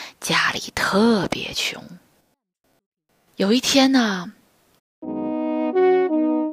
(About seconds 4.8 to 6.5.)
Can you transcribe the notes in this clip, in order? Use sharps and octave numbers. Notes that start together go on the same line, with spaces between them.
F#2 D#3 G#3 B3 D#4
F#2 F#3 C#4 F#4
B3 D#4